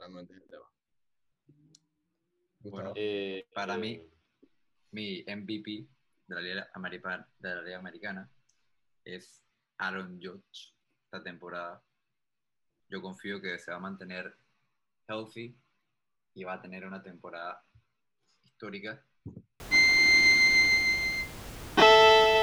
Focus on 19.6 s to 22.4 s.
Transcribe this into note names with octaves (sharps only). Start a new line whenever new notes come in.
C7
A4 E5